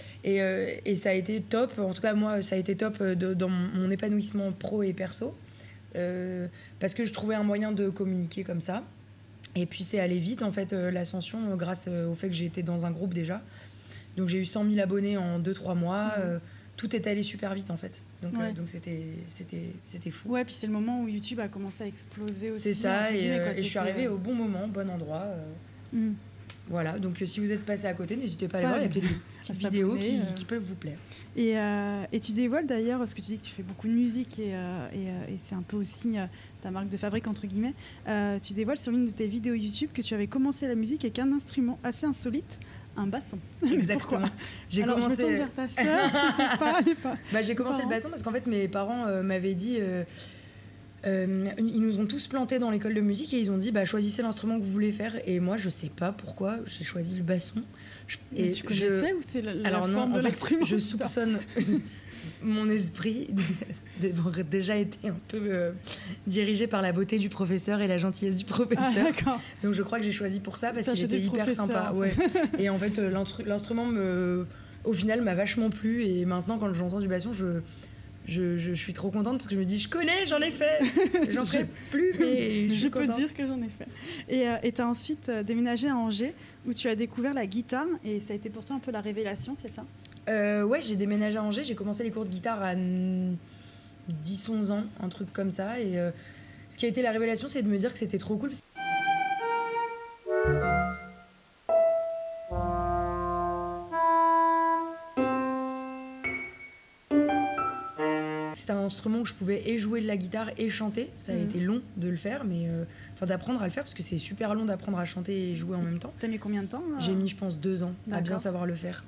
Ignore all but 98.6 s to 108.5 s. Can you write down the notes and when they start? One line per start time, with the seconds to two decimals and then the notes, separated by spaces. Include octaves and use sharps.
98.78 G5
99.41 A#4
100.27 F#4 A4 D#5
100.45 D2 D3
100.61 F#3 B4 F5 D#6 F6
101.69 E5
102.51 B1 G2 F3
103.92 E4
105.17 C4
106.24 C#7
107.11 D4
107.29 G5
107.58 E6
107.98 D#3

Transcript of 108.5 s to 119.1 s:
que c'était un instrument où je pouvais et jouer de la guitare et chanter. Ça a Mhm. été long de le faire, mais euh, enfin d'apprendre à le faire parce que c'est super long d'apprendre à chanter et jouer en même temps. T'as mis combien de temps euh J'ai mis, je pense, deux ans à bien savoir le faire.